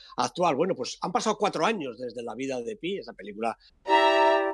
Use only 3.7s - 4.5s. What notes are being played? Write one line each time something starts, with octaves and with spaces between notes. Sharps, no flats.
E4 G4 D5 E5 A#5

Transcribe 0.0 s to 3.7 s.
actual. Bueno, pues han pasado cuatro años desde la vida de Pi, esa película